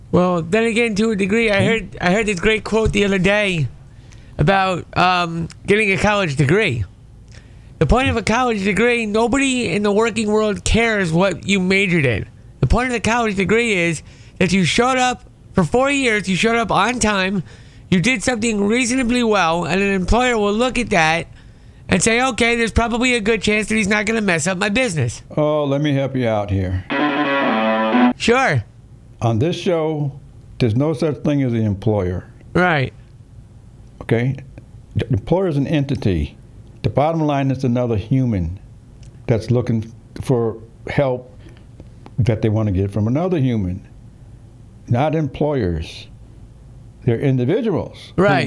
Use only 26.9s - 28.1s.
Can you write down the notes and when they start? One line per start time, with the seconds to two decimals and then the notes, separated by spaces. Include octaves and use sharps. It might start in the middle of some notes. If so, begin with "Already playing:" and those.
26.91 C#3
26.99 D3
27.08 C#3
27.17 D3
27.24 C#3
27.42 B2
27.47 A2
27.92 B2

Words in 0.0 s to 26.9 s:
Well, then again, to a degree, I heard I heard this great quote the other day about um, getting a college degree. The point of a college degree, nobody in the working world cares what you majored in. The point of the college degree is that you showed up for four years, you showed up on time, you did something reasonably well, and an employer will look at that and say, okay, there's probably a good chance that he's not going to mess up my business. Oh, let me help you out here.